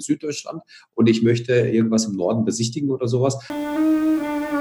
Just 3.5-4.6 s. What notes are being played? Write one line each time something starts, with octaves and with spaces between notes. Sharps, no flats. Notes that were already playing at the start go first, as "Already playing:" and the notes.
Already playing: D4
D#4
D4